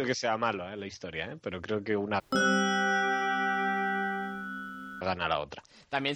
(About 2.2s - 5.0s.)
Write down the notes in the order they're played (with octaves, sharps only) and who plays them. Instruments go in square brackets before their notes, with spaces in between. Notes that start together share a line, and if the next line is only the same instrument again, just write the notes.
[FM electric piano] G3 C4 [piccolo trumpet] G4 [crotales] E6 F#6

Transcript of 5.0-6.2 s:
gana a la otra. También